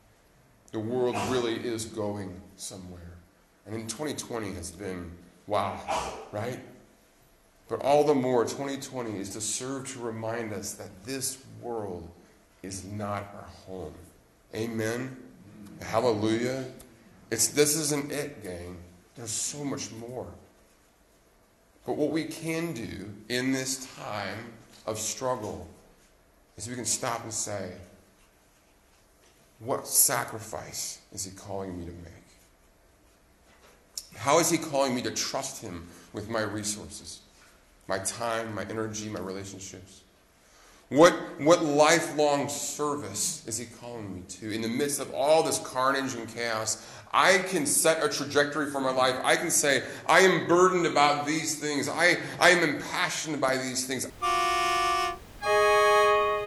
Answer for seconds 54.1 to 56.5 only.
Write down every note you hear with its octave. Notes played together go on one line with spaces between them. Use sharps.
F4 F#4 D6
G#4 D#5 G#5 C#6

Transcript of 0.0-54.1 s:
The world really is going somewhere. And in 2020 has been wow, right? But all the more, 2020 is to serve to remind us that this world is not our home. Amen? Hallelujah. It's, this isn't it, gang. There's so much more. But what we can do in this time of struggle is we can stop and say, what sacrifice is he calling me to make? How is he calling me to trust him with my resources, my time, my energy, my relationships? What, what lifelong service is he calling me to? In the midst of all this carnage and chaos, I can set a trajectory for my life. I can say, I am burdened about these things. I, I am impassioned by these things.